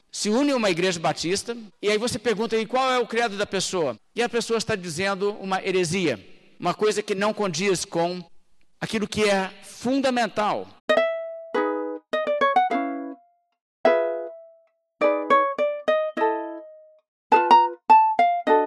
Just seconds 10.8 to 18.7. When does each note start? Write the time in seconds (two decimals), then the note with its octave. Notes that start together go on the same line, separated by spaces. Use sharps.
10.89 D#5
10.97 E5
11.54 D#4 G#4 B4
12.13 D#5
12.27 D5
12.41 C#5
12.56 F#5
12.70 C#4 E4 G#4 B4 F5
13.85 F4 G#4 B4 E5
15.01 D#4 G#4 B4 D5
15.30 C#5
15.58 D5
15.88 D#5
16.17 E4 A4 D#5
17.32 F4 G#4 B4 A5
17.51 A#5
17.90 A5
18.19 F5
18.47 D4 F#4 A4 D#5